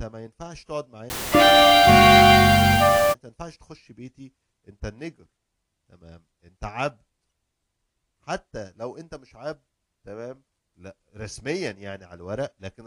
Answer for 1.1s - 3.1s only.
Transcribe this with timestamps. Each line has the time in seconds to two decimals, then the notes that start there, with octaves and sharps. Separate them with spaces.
1.34 D4 D5 F5 G5
1.87 F#1 G#3 A#3 F#4
2.81 D5